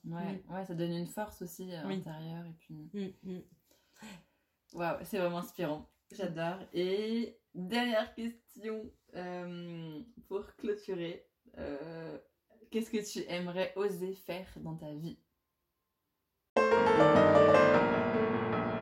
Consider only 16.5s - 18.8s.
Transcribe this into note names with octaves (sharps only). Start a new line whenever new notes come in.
A3 C5
A#4
G1
A4
D#3 D5
G2 D#5
A3 D5
D5
G1 C5
A#1 A#4
A#1
A3
A#2
A#1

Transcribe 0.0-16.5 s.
Ouais, ouais, ça donne une force aussi euh, Oui. intérieure. Et puis, Mm, mm. waouh, c'est vraiment inspirant. J'adore. Et dernière question euh, pour clôturer. Euh, Qu'est-ce que tu aimerais oser faire dans ta vie?